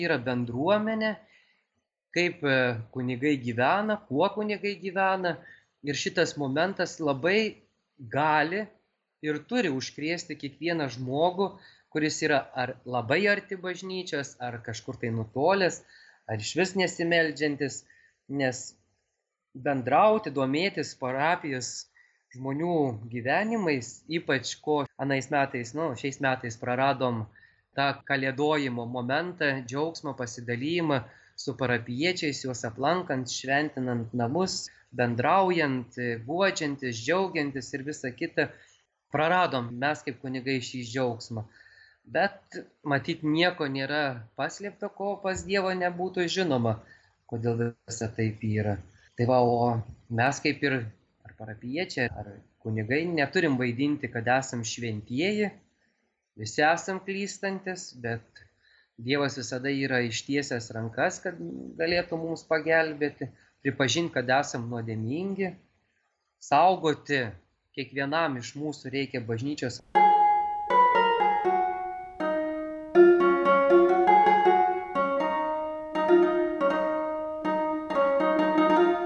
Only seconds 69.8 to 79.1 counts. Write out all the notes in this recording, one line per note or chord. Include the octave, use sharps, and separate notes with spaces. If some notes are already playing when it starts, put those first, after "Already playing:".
G#4
B4
A#4
G#4
F#4
D#4
F4
C#4
C#4
F4
F#4
G#4
G#4
F#4
C#4
D#4
D#4
F4
D#4
C#4
D#4
D#4
D#4
C#4
D#4
D#4
D#4
D#4
F4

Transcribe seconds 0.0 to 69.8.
yra bendruomenė, kaip e, kunigai gyvena, kuo kunigai gyvena. Ir šitas momentas labai gali ir turi užkrėsti kiekvieną žmogų, kuris yra ar labai arti bažnyčios, ar kažkur tai nutolęs, ar iš vis nesimeldžiantis, nes bendrauti, domėtis parapijos žmonių gyvenimais, ypač ko anais metais, nu, šiais metais praradom tą kalėdojimo momentą, džiaugsmą, pasidalymą su parapiečiais, juos aplankant, šventinant namus, bendraujant, guodžiantis, džiaugiantis ir visa kita, praradom mes kaip kunigai šį džiaugsmą. Bet matyt nieko nėra paslėpta, ko pas Dievą nebūtų žinoma, kodėl visa taip yra. Tai va, o mes kaip ir ar parapiečiai, ar kunigai neturim vaidinti, kad esam šventieji, visi esam klystantis, bet Dievas visada yra ištiesęs rankas, kad galėtų mums pagelbėti, pripažinti, kad esam nuodėmingi, saugoti kiekvienam iš mūsų reikia bažnyčios